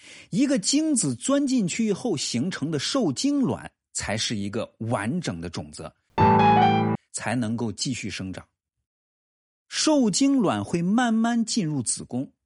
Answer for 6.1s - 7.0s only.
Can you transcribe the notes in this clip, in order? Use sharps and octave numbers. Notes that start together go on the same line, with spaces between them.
A2 E3 G3 A5
G#5
F#5
G5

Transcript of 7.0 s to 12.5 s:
才能够继续生长。受精卵会慢慢进入子宫。